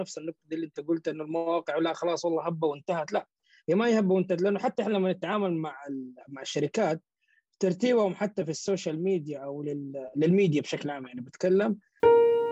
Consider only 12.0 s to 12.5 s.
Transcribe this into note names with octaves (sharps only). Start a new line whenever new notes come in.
A#4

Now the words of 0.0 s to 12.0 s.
نفس النقطة اللي أنت قلت إنه المواقع لا خلاص والله هبة وانتهت. لا هي ما هي هبة وانتهت لأنه حتى إحنا لما نتعامل مع مع الشركات ترتيبهم حتى في السوشيال ميديا أو لل- للميديا بشكل عام يعني بتكلم